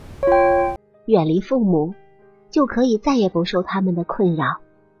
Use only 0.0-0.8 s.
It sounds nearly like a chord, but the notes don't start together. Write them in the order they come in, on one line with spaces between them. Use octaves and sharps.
C#5 F4 G5